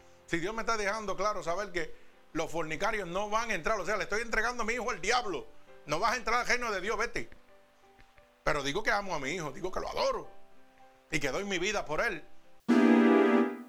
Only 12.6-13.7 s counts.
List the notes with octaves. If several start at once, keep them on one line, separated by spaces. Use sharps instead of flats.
A#3 B3 D4 E4 G4 G#4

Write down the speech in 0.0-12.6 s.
Si Dios me está dejando claro saber que los fornicarios no van a entrar, o sea, le estoy entregando a mi hijo al diablo. No vas a entrar al reino de Dios, vete. Pero digo que amo a mi hijo, digo que lo adoro y que doy mi vida por él.